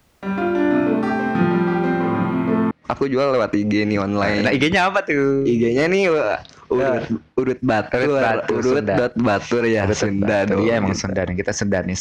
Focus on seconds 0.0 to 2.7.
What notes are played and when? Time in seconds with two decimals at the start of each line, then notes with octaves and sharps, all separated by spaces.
0.23 G3
0.38 F4
0.55 D4
0.71 C3
0.87 A3
1.03 G4
1.19 C4
1.35 F3
1.51 G3
1.67 G4
1.84 C4
2.00 A2
2.15 F3
2.32 C3
2.47 A3